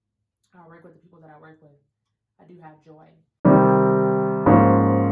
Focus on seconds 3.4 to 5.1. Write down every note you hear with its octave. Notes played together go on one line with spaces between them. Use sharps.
C3 D#3 G3
G#2 F3 A#3 C#4